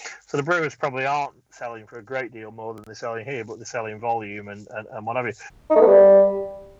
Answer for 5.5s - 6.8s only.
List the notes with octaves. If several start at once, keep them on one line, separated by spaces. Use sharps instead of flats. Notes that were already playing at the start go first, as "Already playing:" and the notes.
D#4
A3
B3
G3